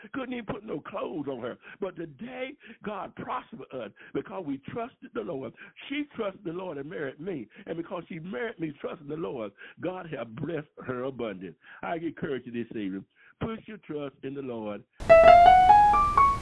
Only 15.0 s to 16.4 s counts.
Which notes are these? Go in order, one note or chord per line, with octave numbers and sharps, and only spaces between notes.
E5
E5
F5
F#5
G#5
D6
C#6